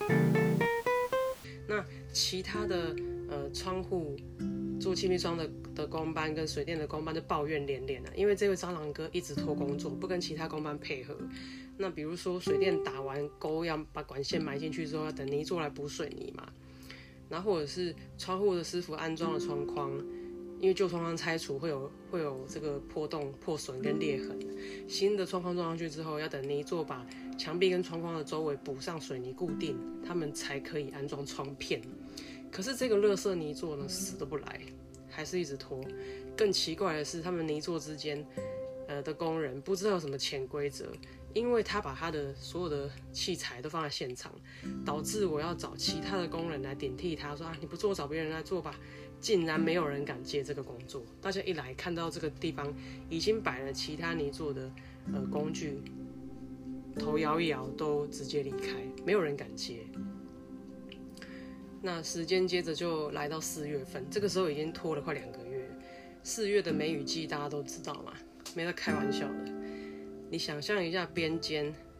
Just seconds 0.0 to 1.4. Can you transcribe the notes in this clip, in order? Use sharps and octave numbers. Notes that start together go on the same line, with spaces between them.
G#4
C#3 E3 G3 A#3 A4
A4
A#4
B4
C5